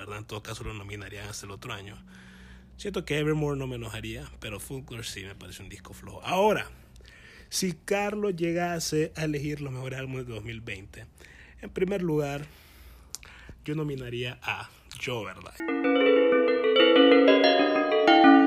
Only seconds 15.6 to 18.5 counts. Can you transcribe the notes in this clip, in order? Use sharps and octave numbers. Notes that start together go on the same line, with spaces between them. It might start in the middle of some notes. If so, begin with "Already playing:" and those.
Already playing: E4
C#4 A#4
C#4 B4
C5
G#4
A4 B4
E4
C4
C4 A#4
A4
C5
E4 A4 B4
C#4 A#4 C5
C#4 A#4
G4 C#5 D#5
F#4 D#5 F5
D4
D4
A4
E4 F5 G5
C#4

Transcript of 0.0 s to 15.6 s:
¿verdad? En todo caso lo nominarían hasta el otro año. Siento que Evermore no me enojaría, pero Folklore sí me parece un disco flojo. Ahora, si Carlos llegase a elegir los mejores álbumes de 2020, en primer lugar, yo nominaría a, yo, ¿verdad?